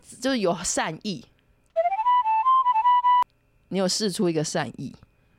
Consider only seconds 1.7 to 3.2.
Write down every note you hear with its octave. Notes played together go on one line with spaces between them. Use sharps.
E5
F5
G5
A5
B5
A5
C6
B5
A5
B5
B5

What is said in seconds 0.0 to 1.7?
就是有善意，